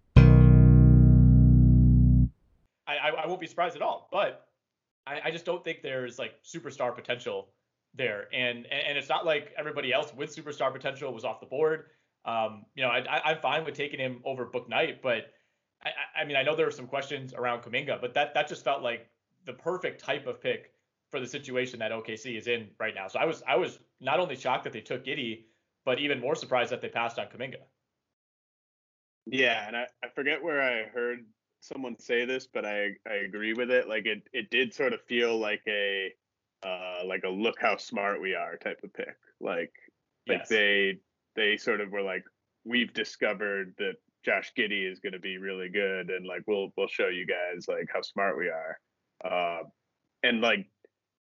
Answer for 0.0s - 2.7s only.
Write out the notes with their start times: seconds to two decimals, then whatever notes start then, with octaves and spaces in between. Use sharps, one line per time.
0.16 B1 D#3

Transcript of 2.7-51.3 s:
I, I, I won't be surprised at all. But I, I, just don't think there's like superstar potential there, and, and it's not like everybody else with superstar potential was off the board. Um, you know, I, I'm fine with taking him over Bouknight, but I, I mean, I know there were some questions around Kuminga, but that that just felt like the perfect type of pick for the situation that OKC is in right now. So I was I was not only shocked that they took Giddey, but even more surprised that they passed on Kuminga. Yeah, and I, I forget where I heard someone say this, but I, I agree with it. Like it it did sort of feel like a uh like a look how smart we are type of pick. Like yes. like they they sort of were like we've discovered that Josh Giddey is going to be really good and like we'll we'll show you guys like how smart we are. Uh and like